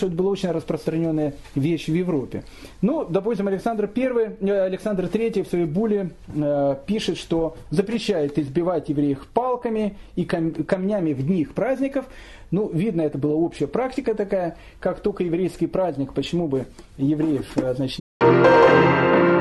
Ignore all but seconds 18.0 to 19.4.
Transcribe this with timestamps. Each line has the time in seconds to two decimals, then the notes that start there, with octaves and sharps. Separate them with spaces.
18.21 C2 C3 F3 A#4
18.44 C5
18.54 A#4
18.62 F2 C#3 F3 C5
19.13 G2 F3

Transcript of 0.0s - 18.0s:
что это была очень распространенная вещь в Европе. Ну, допустим, Александр I, Александр III в своей буле пишет, что запрещает избивать евреев палками и камнями в дни их праздников, ну, видно, это была общая практика такая, как только еврейский праздник, почему бы евреев, э, значит,